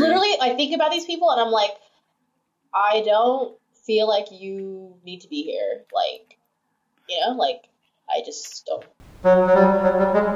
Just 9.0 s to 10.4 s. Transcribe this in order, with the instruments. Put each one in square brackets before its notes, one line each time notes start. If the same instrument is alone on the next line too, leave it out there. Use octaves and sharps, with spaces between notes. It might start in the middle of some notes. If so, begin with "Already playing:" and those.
[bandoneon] F#3
F#3
G3
F#3
G3
G#3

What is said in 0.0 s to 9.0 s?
literally, I think about these people and I'm like, I don't feel like you need to be here. Like, you know, like I just don't